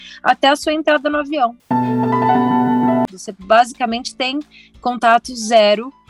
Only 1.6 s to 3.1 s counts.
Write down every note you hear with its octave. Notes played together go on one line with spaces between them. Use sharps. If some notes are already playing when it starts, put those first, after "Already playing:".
B2 A5
A3
A3 A5
B5
A3 A5
F#5
B2 A5
B2
B2
B2 E5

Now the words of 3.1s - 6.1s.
Você basicamente tem contato zero